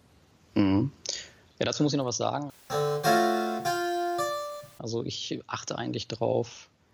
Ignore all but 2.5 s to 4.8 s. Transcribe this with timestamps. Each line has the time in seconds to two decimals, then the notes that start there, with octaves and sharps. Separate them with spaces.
2.70 D3 C4
3.04 A3 C#4 F4 F#4 C5
3.65 F4 G5
4.19 D5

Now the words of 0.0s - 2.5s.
Mhm. Ja, dazu muss ich noch was sagen.